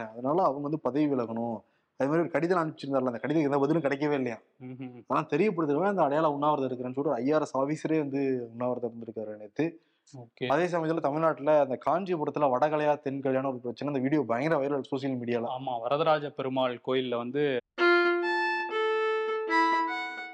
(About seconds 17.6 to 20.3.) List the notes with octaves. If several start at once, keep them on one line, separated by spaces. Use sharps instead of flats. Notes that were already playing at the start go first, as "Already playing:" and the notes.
F4
A5
A4
E4 B5
F#5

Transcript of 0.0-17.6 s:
அதனால அவங்க வந்து பதவி விலகணும். அதே மாதிரி ஒரு கடிதம் அனுப்பிச்சிருந்தாருல அந்த கடிதம் எந்த பதிலும் கிடைக்கவே இல்லையா. அதெல்லாம் தெரியப்படுத்துறவங்க அந்த அடையாள உண்ணாவிரதம் இருக்கிறேன்னு சொல்லிட்டு ஐஆர்எஸ் ஆபீசரே வந்து உண்ணாவிரதம் இருந்திருக்காரு நேற்று அதே சமயத்துல தமிழ்நாட்டுல அந்த காஞ்சிபுரத்துல வடகலையா தென்கலையான ஒரு பிரச்சனை. அந்த வீடியோ பயங்கர வைரல் சோசியல் மீடியால. ஆமா வரதராஜ பெருமாள் கோயில்ல வந்து